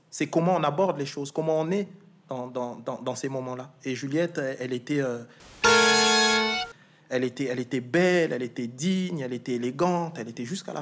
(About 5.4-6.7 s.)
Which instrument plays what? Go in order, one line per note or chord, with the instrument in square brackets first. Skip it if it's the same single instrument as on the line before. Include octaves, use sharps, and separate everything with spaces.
[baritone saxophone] A3 [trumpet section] F4 G#5 [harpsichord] A#4 [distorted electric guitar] F#5 A5